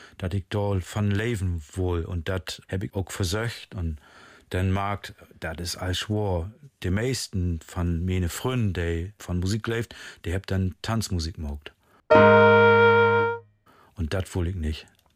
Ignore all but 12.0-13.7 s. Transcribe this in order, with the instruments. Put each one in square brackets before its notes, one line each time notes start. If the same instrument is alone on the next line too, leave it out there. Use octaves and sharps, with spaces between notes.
[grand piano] G#2 D#5 [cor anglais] A#4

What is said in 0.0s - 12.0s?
dat ich da von leben wohl und dat hab ich auch versucht und dann mag, dat ist all schwor. Die meisten von meine Freunden, die von Musik lebt, die hab dann Tanzmusik gemacht.